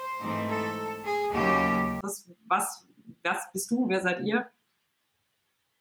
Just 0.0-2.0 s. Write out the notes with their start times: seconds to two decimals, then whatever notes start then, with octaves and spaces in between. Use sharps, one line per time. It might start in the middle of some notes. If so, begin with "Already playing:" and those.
Already playing: C5
0.20 G#2 E3 A3 C4 D#4
0.48 A4
1.05 G#4
1.34 D#2 C#3 F#3 A#3 G4